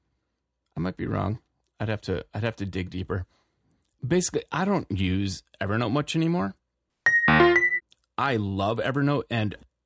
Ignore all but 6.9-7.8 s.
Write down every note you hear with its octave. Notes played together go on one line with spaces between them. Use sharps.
A#6
D#2
F4
B6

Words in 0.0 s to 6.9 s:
I might be wrong. I'd have to. I'd have to dig deeper. Basically, I don't use Evernote much anymore.